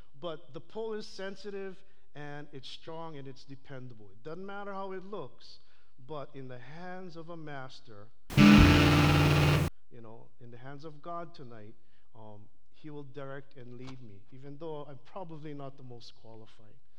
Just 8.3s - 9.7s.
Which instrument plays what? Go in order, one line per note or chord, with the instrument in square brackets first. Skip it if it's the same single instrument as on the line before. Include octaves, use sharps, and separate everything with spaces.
[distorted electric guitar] D3 E3 [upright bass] G#3
[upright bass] F2 F4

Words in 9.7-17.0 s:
you know, in the hands of God tonight, um, he will direct and lead me, even though I'm probably not the most qualified.